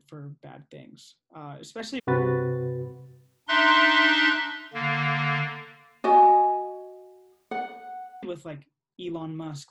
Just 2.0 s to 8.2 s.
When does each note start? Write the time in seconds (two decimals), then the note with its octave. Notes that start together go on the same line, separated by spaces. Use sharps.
2.07 G2 C3 F#4 B4 A6
3.48 D4 D#4 E5 C6 F#6
4.74 D3 A#3
6.04 F#4 D#5 G#5
7.51 F#5